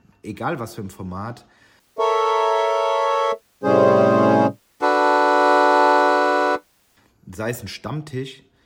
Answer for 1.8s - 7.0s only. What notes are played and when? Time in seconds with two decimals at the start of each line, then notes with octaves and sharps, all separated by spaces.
1.99 A4 A#4 C#5 E5
3.64 A2 C3 G3 C#4 G#4 C5
4.82 D4 F#4 A4 B4